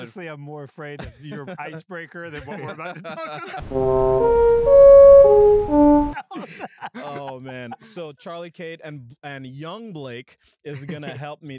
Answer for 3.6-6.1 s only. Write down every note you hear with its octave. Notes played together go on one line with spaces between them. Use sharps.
C3
A#4
C#5
G#4
D4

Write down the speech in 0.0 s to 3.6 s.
Honestly, I'm more afraid of your icebreaker than what we're about to talk